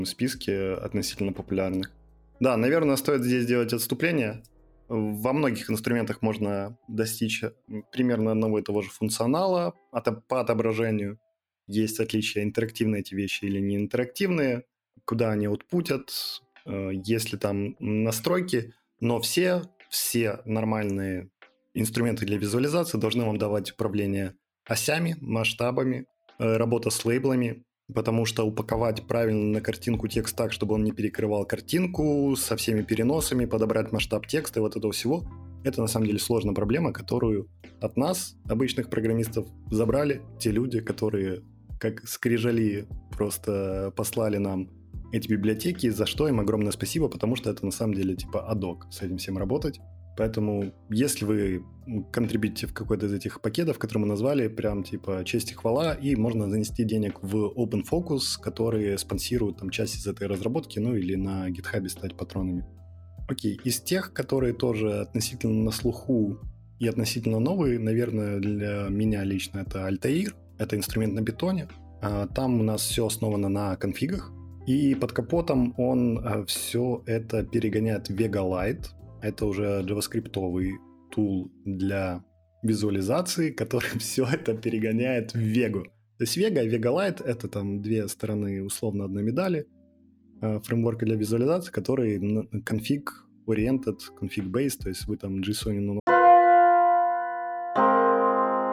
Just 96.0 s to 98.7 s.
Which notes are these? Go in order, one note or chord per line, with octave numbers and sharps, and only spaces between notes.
F4 B4 F5
G#3 C4 A#4